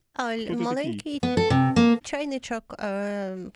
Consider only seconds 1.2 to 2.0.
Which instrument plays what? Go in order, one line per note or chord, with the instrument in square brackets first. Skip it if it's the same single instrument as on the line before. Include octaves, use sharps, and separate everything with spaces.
[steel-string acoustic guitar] B3
A4
C3
A#3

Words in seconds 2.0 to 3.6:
чайничок е,